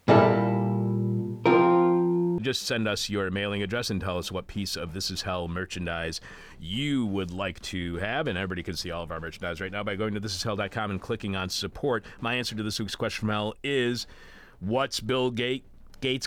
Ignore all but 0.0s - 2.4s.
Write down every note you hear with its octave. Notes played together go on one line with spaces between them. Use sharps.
A#2 G3 A#3 E4 A4
F3 C4 F4 A#4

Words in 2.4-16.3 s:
just send us your mailing address and tell us what piece of This Is Hell merchandise you would like to have. And everybody can see all of our merchandise right now by going to thisishell.com and clicking on support. My answer to this week's question from hell is what's Bill Gates Gates